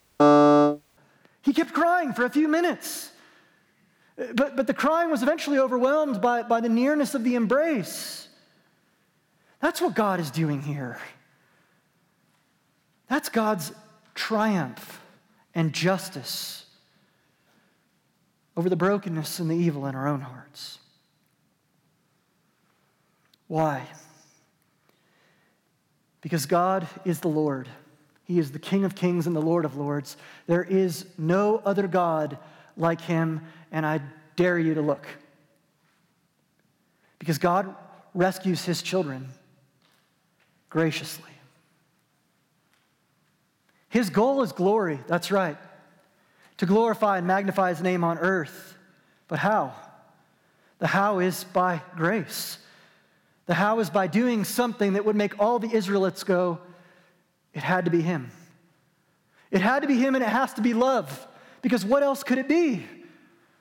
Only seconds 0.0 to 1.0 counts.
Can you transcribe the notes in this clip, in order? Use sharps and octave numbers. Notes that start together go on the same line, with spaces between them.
D3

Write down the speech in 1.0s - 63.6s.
He kept crying for a few minutes. But, but the crying was eventually overwhelmed by, by the nearness of the embrace. That's what God is doing here. That's God's triumph and justice over the brokenness and the evil in our own hearts. Why? Because God is the Lord. He is the King of kings and the Lord of lords. There is no other God like him, and I dare you to look. Because God rescues his children graciously. His goal is glory, that's right, to glorify and magnify his name on earth. But how? The how is by grace. The how is by doing something that would make all the Israelites go, it had to be him. It had to be him and it has to be love. Because what else could it be?